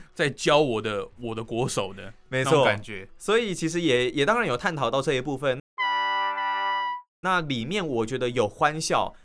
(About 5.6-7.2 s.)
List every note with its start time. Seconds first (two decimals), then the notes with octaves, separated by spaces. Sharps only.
5.79 G3 D4 G4 B5
6.37 B5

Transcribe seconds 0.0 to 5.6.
在教我的我的国手的？没错，感觉。所以其实也也当然有探讨到这一部分。